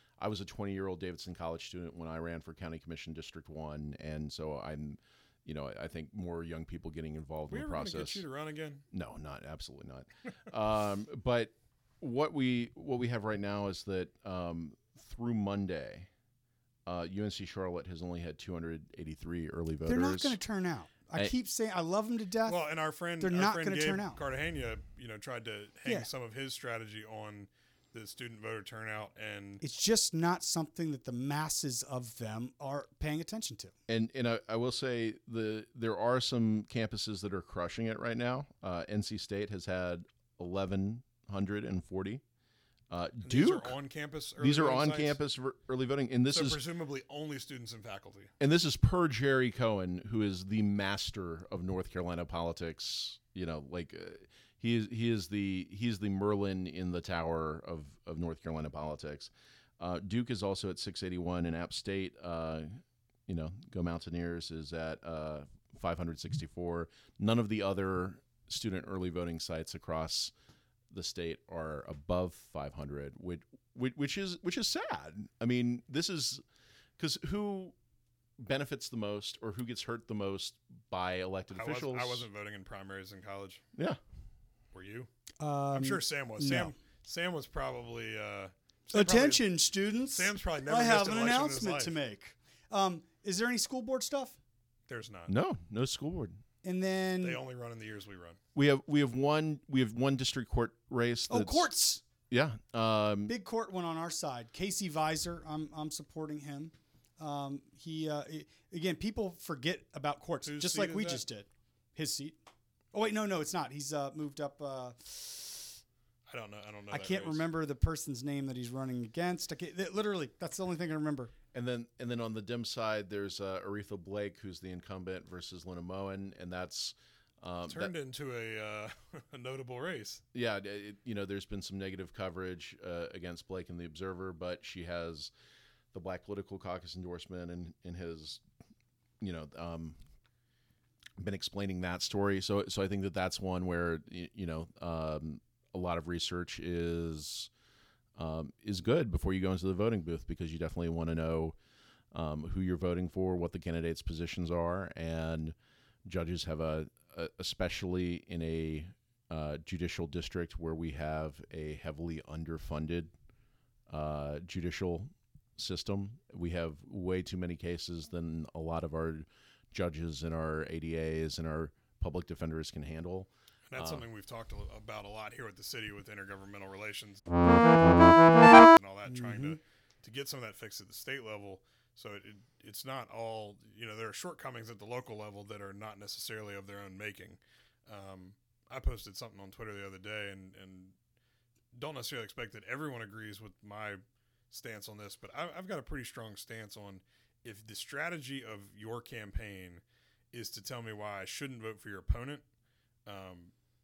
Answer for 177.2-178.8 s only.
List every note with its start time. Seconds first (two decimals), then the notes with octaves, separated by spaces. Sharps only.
177.28 F2
177.46 A#3
177.63 E3
177.81 F2
177.99 E4
178.17 E3
178.35 A#3
178.42 A5
178.52 E4 G5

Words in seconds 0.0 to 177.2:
I was a 20 year old Davidson College student when I ran for County Commission District One, and so I'm. You know, I think more young people getting involved we in the ever gonna process. get you to run again? No, not absolutely not. um, but what we what we have right now is that um, through Monday, uh, UNC Charlotte has only had 283 early voters. They're not going to turn out. I Hey. keep saying I love them to death. Well, and our friend, They're our not gonna turn out. Cartagena, you know, tried to hang Yeah. some of his strategy on the student voter turnout, and it's just not something that the masses of them are paying attention to. and and I, I will say the there are some campuses that are crushing it right now. Uh, NC State has had 1140. Uh, these Duke. are on campus. These early are voting on sites. campus early voting, and this So is presumably only students and faculty. and this is per Gerry Cohen, who is the master of North Carolina politics. You know, like uh, he is he is the he's the Merlin in the tower of of North Carolina politics. Uh, Duke is also at 681, and App State, uh, you know, go Mountaineers is at uh, 564. None of the other student early voting sites across the state are above 500, which which, which is which is sad. I mean, this is because who benefits the most or who gets hurt the most by elected I officials? wasn't, I wasn't voting in primaries in college. Yeah, Were you? Um, I'm sure Sam was. no. Sam Sam was probably. Uh, Sam probably- Attention, students. Sam's probably never I have an an election in his announcement to make. Um, is there any school board stuff? there's not. no, no school board. And then They only run in the years we run. We have we have one we have one district court race. oh, courts. Yeah, um, Big court one on our side. Casey Viser, I'm I'm supporting him. Um, he uh, i- again, people forget about courts, just seat like is we that? just did. His seat. Oh wait, no, no, it's not. He's uh, moved up. Uh, I don't know. I don't know. I can't race. remember the person's name that he's running against. I can't, literally, that's the only thing I remember. and then and then on the dim side, there's uh, Aretha Blake, who's the incumbent, versus Lena Moen, and that's um, that- Turned into a, uh, a notable race. yeah, it, you know, there's been some negative coverage uh, against Blake in the Observer, but she has the Black Political Caucus endorsement and and has, you know, um, been explaining that story. So so I think that that's one where you know um, a lot of research is um, is good before you go into the voting booth because you definitely want to know um, who you're voting for, what the candidates' positions are, and judges have a, a especially in a uh, judicial district where we have a heavily underfunded uh, judicial system. We have way too many cases than a lot of our judges and our ADAs and our public defenders can handle. And that's something we've talked about a lot here at the city with intergovernmental relations